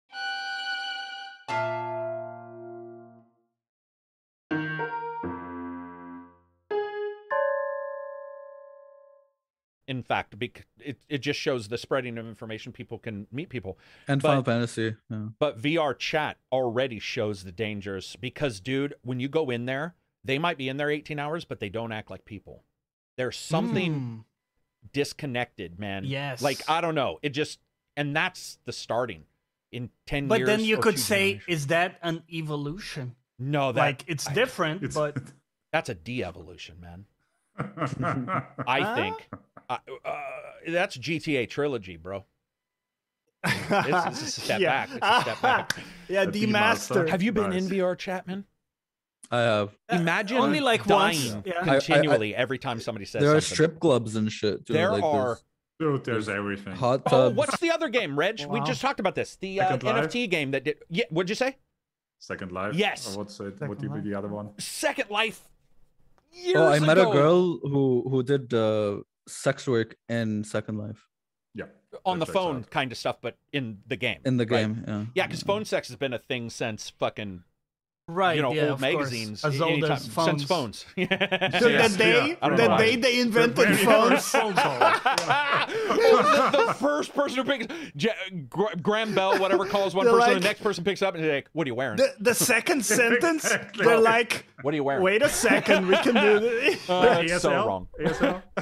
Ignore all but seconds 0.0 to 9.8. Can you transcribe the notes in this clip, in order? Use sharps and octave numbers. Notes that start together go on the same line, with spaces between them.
G5 F#6
A#2 F4 E5 A5
D#3
A#4
F2
G#4
C#5 D5 A5 C6 G#6 A6